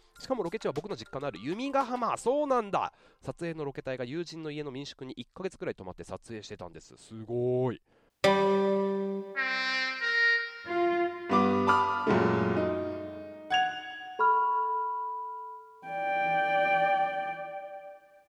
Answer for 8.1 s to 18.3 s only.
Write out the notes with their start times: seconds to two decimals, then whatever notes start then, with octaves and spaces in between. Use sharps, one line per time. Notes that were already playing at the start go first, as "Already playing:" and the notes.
8.24 G3
9.37 C4
10.02 A#4
10.66 F4
11.30 G2 B3 D6
11.67 A5 B5 D6 D#6 F6
12.07 F#2 A#2 G#3 A3
12.57 D#4
13.50 F#5 G#6 F7
14.19 A4 B5 C#6 F6
15.88 D5 G5